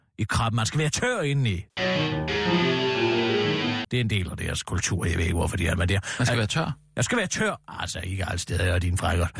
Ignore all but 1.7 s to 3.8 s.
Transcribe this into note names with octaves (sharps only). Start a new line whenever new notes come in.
B2 F#3
D#3
D#2
G#2 G#3
F3
A2
C3
G3
A#2
A#3
G#3
D#3
B3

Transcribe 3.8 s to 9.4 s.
Det er en del af deres kultur. Jeg ved ikke, hvorfor de er med det. Man skal være tør. Jeg skal være tør. Altså, ikke alle steder, og din frækker.